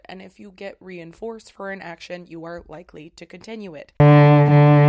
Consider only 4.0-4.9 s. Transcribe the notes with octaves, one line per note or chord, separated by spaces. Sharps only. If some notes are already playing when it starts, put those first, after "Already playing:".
Already playing: D3
D3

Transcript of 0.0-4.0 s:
And if you get reinforced for an action, you are likely to continue it.